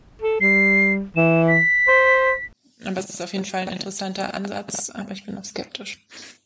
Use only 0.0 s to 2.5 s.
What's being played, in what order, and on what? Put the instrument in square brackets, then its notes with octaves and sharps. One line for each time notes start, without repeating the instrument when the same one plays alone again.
[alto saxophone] A4
[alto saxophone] G3 [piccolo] C7
[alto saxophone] E3 [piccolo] E7
[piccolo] B6
[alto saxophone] C5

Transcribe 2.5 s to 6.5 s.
aber es ist auf jeden Fall ein interessanter Ansatz, aber ich bin noch skeptisch.